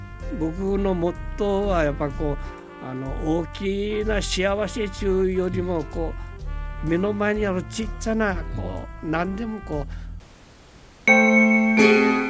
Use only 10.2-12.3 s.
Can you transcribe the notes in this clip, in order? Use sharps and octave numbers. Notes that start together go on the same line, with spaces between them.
A3 C5 G5 C#7
B2 A3 C4 G4 G#4 D7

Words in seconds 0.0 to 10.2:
僕のモットーはやっぱこうあの大きな幸せ中よりもこう目の前にあるちっちゃなこう何でもこ